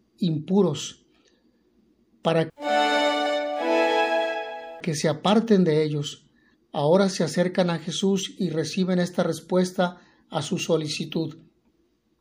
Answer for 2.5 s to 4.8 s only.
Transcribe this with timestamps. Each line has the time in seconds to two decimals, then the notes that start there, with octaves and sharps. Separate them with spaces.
2.66 A3 D4 A4 D5 F#5
3.59 B3 E4 A4 E5 G#5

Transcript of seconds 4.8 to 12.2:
que se aparten de ellos. Ahora se acercan a Jesús y reciben esta respuesta a su solicitud.